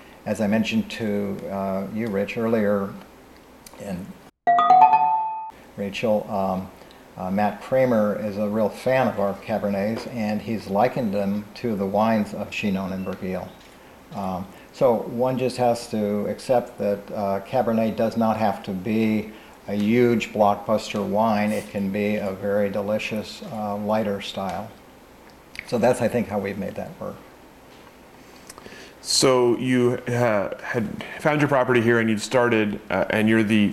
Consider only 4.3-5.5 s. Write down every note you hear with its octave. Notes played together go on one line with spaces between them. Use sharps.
F5
D#6
F#5
A5
A5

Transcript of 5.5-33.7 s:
Rachel, um, uh, Matt Kramer is a real fan of our Cabernets, and he's likened them to the wines of Chinon and Bourgueil. Um, so one just has to accept that uh, Cabernet does not have to be a huge blockbuster wine. It can be a very delicious, uh, lighter style. So that's, I think, how we've made that work. So you uh, had found your property here, and you'd started, uh, and you're the